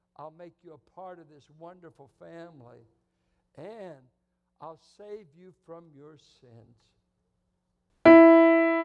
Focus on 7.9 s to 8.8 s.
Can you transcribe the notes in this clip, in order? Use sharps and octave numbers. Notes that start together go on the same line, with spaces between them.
E4